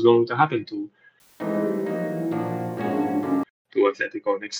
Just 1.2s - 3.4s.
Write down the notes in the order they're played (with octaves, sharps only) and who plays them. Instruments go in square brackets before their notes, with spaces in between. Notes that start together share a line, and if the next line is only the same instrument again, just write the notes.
[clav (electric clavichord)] E3 A3 C4 D#4 [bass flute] G#3
[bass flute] G3
[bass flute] F3 [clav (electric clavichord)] F#3 A#3 D#4
[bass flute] E3
[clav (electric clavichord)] A#2 F3 A#3 D4 F#4
[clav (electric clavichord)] G#2 F3 A#3 C#4 F#4 [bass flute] G#3
[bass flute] D4
D4
[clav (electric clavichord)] D3 G3 A#3 D#4 [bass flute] C#4